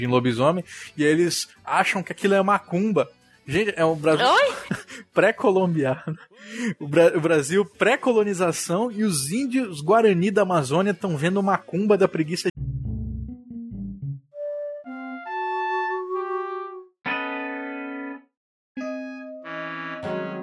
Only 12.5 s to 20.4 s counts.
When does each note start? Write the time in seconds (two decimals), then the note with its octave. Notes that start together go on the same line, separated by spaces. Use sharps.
12.57 B1 C#3
12.84 C2 F#2 A#2 A3
13.28 B3
13.50 A#3
13.71 A1 G3 D4
14.02 C#3
14.33 D5
14.85 C4 F5
15.26 F#4 A5
16.15 G4
17.06 B3 C#4 A4 B4 D#5
18.77 C4 D#5 G#5
19.44 E3 C#4
20.03 D#3 F#3 G#3 C#4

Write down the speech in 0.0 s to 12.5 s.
em lobisomem e aí eles acham que aquilo é macumba. Gente, é um Brasil pré-colombiano. O, Bra o, Brasil pré-colonização e os índios Guarani da Amazônia estão vendo uma cumba da preguiça